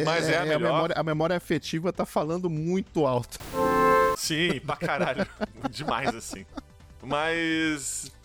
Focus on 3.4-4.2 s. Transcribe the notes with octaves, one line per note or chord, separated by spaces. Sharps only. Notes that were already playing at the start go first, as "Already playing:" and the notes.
D2 D3 F3 C4 A4 C5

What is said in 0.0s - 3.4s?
Mas é a melhor. memória, a memória afetiva tá falando muito alto.